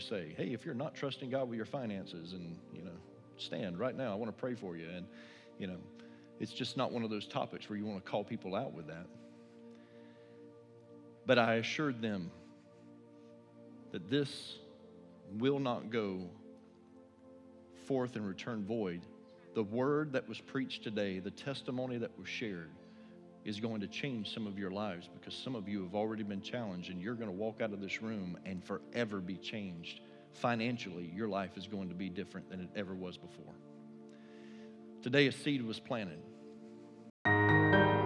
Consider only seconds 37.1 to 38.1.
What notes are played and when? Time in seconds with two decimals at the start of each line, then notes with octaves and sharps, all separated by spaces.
37.25 G#2 A#6
37.49 D#3 A#6
37.72 G3 G6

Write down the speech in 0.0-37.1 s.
say? Hey, if you're not trusting God with your finances and, you know, stand right now, I want to pray for you. And, you know, it's just not one of those topics where you want to call people out with that. But I assured them that this will not go forth and return void. The word that was preached today, the testimony that was shared, is going to change some of your lives because some of you have already been challenged and you're going to walk out of this room and forever be changed. Financially, your life is going to be different than it ever was before. Today, a seed was planted,